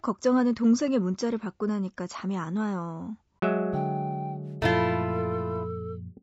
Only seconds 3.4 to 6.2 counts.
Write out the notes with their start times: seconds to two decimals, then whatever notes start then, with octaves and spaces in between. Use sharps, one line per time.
3.42 F#3 G#3 E5
3.73 D3 G5
4.62 F#2 A#2 F3 A3 E4 F4 A4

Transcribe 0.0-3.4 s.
걱정하는 동생의 문자를 받고 나니까 잠이 안 와요.